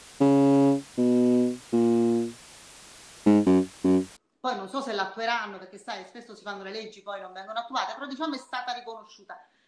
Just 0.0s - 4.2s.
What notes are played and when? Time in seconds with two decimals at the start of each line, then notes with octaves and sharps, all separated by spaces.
0.20 C#3
0.98 B2
1.73 A#2
3.26 G#2
3.46 F#2
3.84 F#2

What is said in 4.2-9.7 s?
poi non so se l'attueranno perché sai, spesso si fanno le leggi poi non vengono attuate, però diciamo è stata riconosciuta.